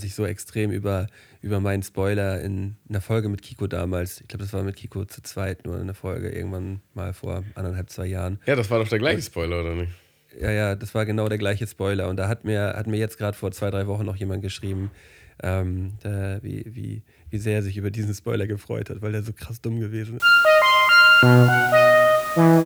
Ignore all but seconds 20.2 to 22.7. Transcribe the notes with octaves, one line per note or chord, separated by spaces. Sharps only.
F6
D#5
C6
F6
B2
F#5
D#5
E3